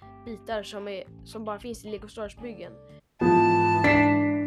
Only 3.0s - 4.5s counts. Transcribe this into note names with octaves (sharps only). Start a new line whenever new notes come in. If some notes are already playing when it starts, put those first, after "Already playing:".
G#2 E3 F3 B3 A5
D4 B6 C7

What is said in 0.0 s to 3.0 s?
bitar som, är, som bara finns i Lego Star Wars byggen.